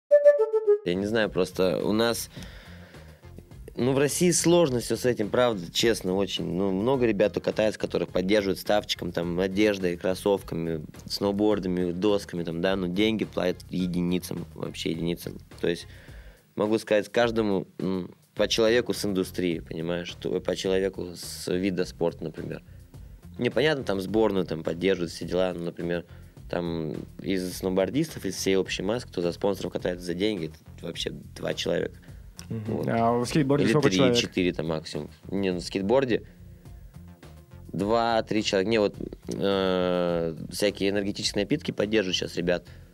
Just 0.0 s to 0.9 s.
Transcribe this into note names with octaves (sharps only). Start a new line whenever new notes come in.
D5
D5
A4
A4
G#4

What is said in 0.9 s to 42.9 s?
Я не знаю, просто у нас... Ну, в России сложно все с этим, правда, честно, очень. Ну, много ребят, кто катается, которых поддерживают ставчиком, там, одеждой, кроссовками, сноубордами, досками, там, да, но деньги платят единицам, вообще единицам. То есть, могу сказать, каждому м, по человеку с индустрии, понимаешь, по человеку с вида спорта, например. Непонятно, там сборную там поддерживают все дела, ну, например, там из сноубордистов, из всей общей массы, кто за спонсоров катается за деньги, вообще два человека. Вот. А в скейтборде Или сколько три, человек? четыре там максимум. Не, на скейтборде два-три человека. Не, вот э, всякие энергетические напитки поддерживают сейчас ребят.